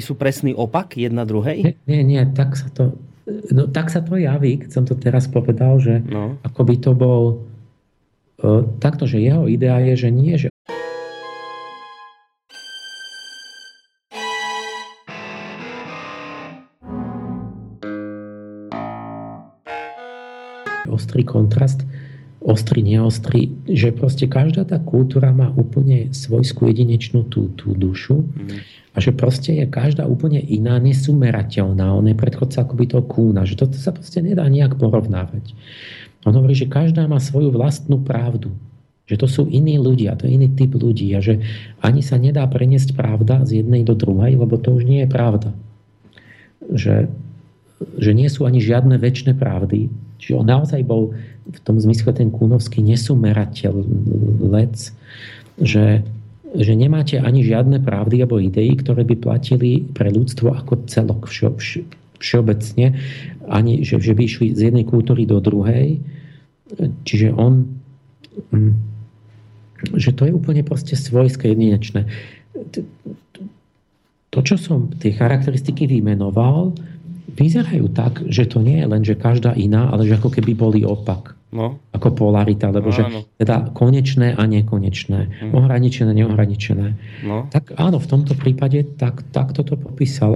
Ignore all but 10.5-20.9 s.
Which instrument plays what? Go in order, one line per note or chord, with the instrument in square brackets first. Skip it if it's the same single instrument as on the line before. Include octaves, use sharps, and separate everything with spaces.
[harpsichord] C3 E3 [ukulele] A#4 [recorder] B4 [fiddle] G#5
[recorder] C6
[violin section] G6
A3 G#5 B5 G6 B6
[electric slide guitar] E3 F#3 G#3 A3 E5
B3 E4 G#4 A#4 B4
E3 C4 D4 C5 D#5
[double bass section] D#2 A#2 F#3 G#3 B3 C4
A1
[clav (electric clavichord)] G#2
A1
[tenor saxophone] D#3 [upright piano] F5 G#5
[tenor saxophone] B3
[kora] G#4